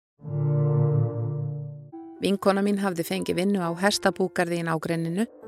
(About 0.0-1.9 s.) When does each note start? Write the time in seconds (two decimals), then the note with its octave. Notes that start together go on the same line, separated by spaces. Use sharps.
0.23 A#2 D3